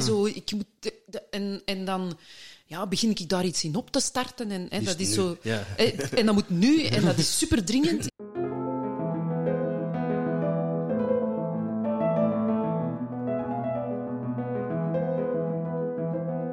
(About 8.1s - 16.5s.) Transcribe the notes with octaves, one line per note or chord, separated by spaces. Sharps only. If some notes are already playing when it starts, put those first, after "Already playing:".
G#3
C3 F4
G#4
C3 A4
C4
G#3
E3
E3
B3
G#3 C5
E3
E3
B3
G#3
E3
E3 D5
B3
G#3
A2 C5
B4
A2 C5
A3
E3
A2
A2
A3 D5
E3 E5
A2 D5
A2
A3
E3
B2
B2
B3
G#3 E5
B2 G#5
F5
B2 E5
B3 D5
G#3
B2
B2
B3
G#3
E3
E3
C5
B3
G#3 B4
E3
E3
B3 B4
G#3
E3
E3 C5
B3